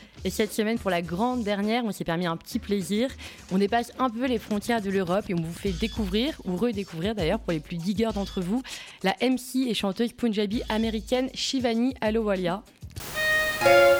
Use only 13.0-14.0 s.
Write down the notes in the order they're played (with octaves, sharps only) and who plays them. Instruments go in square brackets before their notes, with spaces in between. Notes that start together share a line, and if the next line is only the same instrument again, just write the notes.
[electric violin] D#5
[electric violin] F4 F5 [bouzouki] C#5 G#5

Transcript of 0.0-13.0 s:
Et cette semaine, pour la grande dernière, on s'est permis un petit plaisir. On dépasse un peu les frontières de l'Europe et on vous fait découvrir, ou redécouvrir d'ailleurs pour les plus diggers d'entre vous, la MC et chanteuse punjabi américaine Shivani Alowalia.